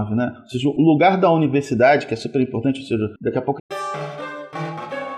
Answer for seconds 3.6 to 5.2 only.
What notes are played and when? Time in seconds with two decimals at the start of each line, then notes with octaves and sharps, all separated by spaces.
3.71 G4 G#4 D5
3.94 D3 G#3
4.18 D4 A#4 C5
4.53 D3 D#3
4.77 A2
4.90 G2 C4 C#5